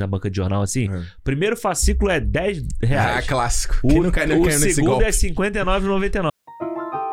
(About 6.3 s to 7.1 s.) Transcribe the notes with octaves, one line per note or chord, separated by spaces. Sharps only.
A#5
E4 F4 D#5
A5 C6 E6 F6
G4 A4 G5 D#6